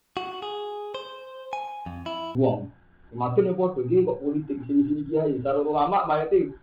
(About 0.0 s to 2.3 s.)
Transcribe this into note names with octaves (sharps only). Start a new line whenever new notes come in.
F#4
G#4
C5
G#5
F2
E4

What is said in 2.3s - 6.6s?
wong. Makin ya podo kiai kok politik sini-sini kiai, secara ulama mayati.